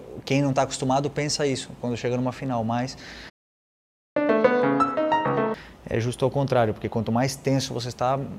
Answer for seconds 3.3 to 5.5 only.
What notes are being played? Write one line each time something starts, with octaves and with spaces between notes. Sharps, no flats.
D4
A3
B3
C#3
E6
D#4
A#5
C#2
A3